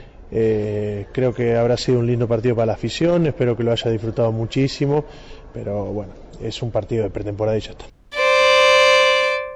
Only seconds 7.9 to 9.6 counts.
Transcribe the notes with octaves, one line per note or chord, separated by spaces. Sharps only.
C5 D5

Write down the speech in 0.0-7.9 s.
eh, creo que habrá sido un lindo partido para la afición, espero que lo haya disfrutado muchísimo, pero bueno, es un partido de pretemporada y ya está.